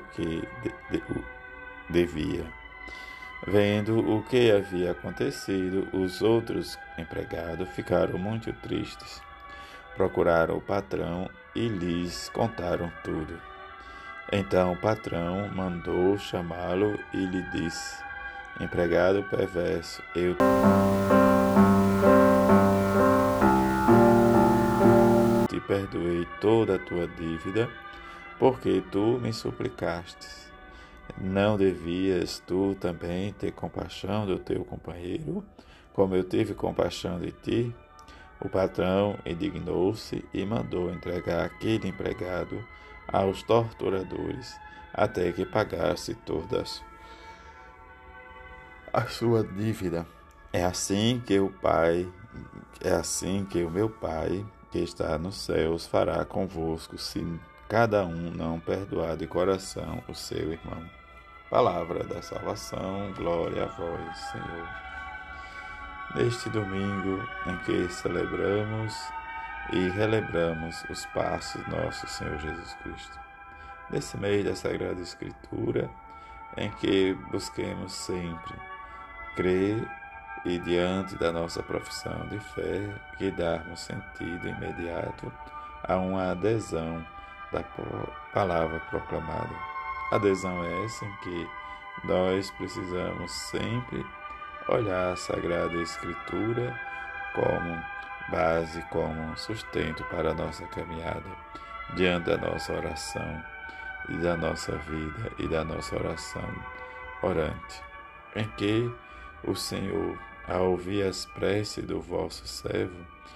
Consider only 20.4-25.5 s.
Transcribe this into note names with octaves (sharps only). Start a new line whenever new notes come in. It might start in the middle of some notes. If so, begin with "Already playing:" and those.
Already playing: G2 G3 C4
G2
G3 C4
G2
G3 C4
G2
G3 C4
C2
A#2 G3
C2
A#2 G3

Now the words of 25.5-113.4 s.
te perdoei toda a tua dívida, porque tu me suplicastes. Não devias tu também ter compaixão do teu companheiro, como eu tive compaixão de ti? O patrão indignou-se e mandou entregar aquele empregado aos torturadores, até que pagasse todas a sua dívida. É assim que o Pai, é assim que o meu Pai, que está nos céus, fará convosco, se cada um não perdoar de coração o seu irmão. Palavra da salvação, glória a vós, Senhor. Neste domingo em que celebramos e relembramos os passos nosso Senhor Jesus Cristo. Nesse mês da Sagrada Escritura, em que busquemos sempre crer e, diante da nossa profissão de fé, que darmos sentido imediato a uma adesão da palavra proclamada. Adesão essa em que nós precisamos sempre olhar a Sagrada Escritura como base, como sustento para a nossa caminhada, diante da nossa oração e da nossa vida e da nossa oração orante, em que o Senhor, ao ouvir as preces do vosso servo